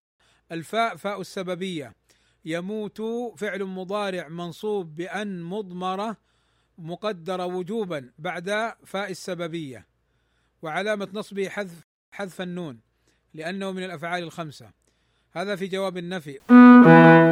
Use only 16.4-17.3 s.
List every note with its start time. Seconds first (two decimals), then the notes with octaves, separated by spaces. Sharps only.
16.51 B3
16.85 E3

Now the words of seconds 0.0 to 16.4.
الفاء فاء السببية. يموت فعل مضارع منصوب بأن مضمرة مقدرة وجوبا بعد فاء السببية. وعلامة نصبه حذف حذف النون لأنه من الأفعال الخمسة. هذا في جواب النفي.